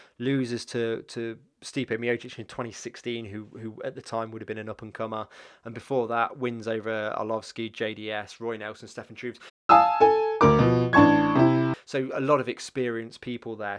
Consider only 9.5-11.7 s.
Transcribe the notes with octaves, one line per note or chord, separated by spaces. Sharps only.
F5 G#5 A5 D#6 E6
A4 G#5
D2 A#4 D6
B2 F3
A1 D4 A5 C#6 G#6
C3 E4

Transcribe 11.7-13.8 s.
So a lot of experienced people there.